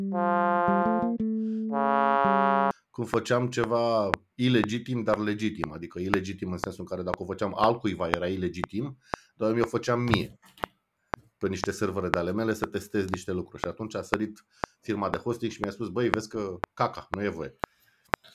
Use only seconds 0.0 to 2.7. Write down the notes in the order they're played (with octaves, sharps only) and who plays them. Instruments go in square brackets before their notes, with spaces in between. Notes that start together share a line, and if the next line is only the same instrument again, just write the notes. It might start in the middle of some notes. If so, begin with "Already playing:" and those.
Already playing: [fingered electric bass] G3
[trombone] F3
[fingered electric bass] G3
A3
A#3
A3
[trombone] C#3
[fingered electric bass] G3